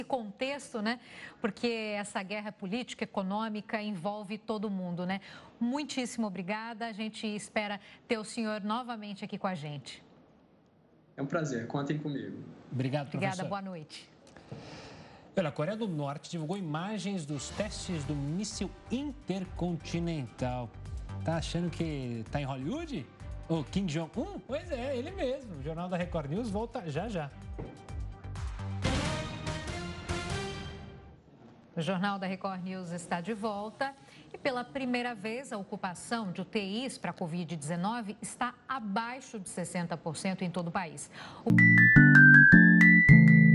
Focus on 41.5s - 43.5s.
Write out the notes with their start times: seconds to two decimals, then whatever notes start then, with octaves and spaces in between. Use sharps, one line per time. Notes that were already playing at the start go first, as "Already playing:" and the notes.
Already playing: A#2 F3 A3 D4
41.58 B6
41.78 A6
41.96 D3 G3 B3 D4 F#6
42.15 G6
42.34 G#6
42.52 F3 A3 D4 A6
42.81 B6
43.09 C#3 E3 A3 C7
43.28 B6